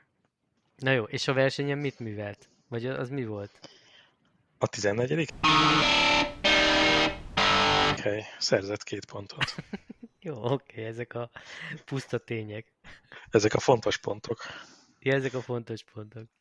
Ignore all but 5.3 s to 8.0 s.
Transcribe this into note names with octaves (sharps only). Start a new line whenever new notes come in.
D3 D#3
D4 E4
D#3 G3
G2 D3